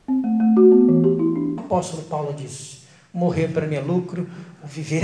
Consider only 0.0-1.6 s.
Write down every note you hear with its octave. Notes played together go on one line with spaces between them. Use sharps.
C4
A3
A3
F#4
B3
E3
G4
E4
D4